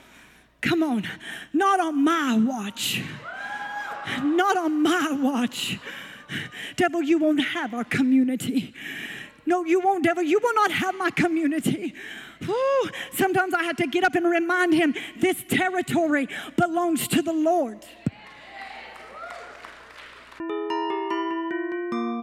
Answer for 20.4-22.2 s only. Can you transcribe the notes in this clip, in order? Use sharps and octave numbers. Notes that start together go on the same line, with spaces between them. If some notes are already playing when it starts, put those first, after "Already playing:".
Already playing: E4
G#4
E4 A#5
G4
E4 B5
E4
F4
F4
A#3 D6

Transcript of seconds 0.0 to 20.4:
Come on, not on my watch. Not on my watch. Devil, you won't have our community. No, you won't, devil. You will not have my community. Ooh, sometimes I have to get up and remind him this territory belongs to the Lord.